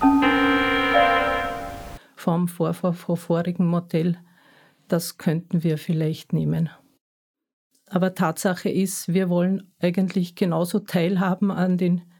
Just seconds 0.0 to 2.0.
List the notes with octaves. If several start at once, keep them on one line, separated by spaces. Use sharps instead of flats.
C#4 A5 D#6
B3 C4 D4 A#4
D5 F5 C6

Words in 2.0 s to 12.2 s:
vom vor, vor, vor vorigen Modell. Das könnten wir vielleicht nehmen. Aber Tatsache ist, wir wollen eigentlich genauso teilhaben an den